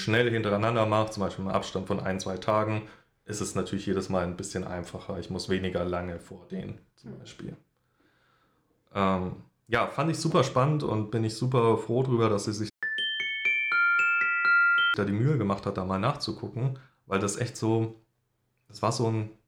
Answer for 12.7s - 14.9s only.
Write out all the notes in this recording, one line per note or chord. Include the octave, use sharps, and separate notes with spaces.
A6
G7
C#7
D7
F6
E7
B6
F6
G7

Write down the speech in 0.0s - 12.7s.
schnell hintereinander mache, zum Beispiel im Abstand von ein, zwei Tagen, ist es natürlich jedes Mal ein bisschen einfacher. Ich muss weniger lange vordehnen, zum mhm. Beispiel. Ähm, ja, fand ich super spannend und bin ich super froh drüber, dass sie sich